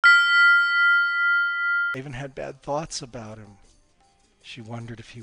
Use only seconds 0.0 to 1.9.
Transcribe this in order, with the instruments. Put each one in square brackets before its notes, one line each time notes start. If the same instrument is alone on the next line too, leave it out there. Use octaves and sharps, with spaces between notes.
[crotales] F6 B6